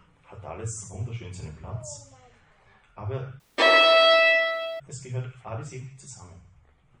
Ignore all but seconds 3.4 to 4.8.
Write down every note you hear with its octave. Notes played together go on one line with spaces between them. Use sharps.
E5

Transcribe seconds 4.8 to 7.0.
es gehört alles irgendwie zusammen.